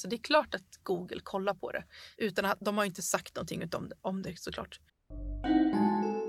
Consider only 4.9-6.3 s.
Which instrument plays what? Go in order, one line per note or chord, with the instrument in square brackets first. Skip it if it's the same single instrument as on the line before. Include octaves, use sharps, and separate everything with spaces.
[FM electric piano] G1
[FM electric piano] C4 D#4 E4 [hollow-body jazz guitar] F#5
[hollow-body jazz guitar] G#3 [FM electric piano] F#4 G#5 A5
[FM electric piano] A4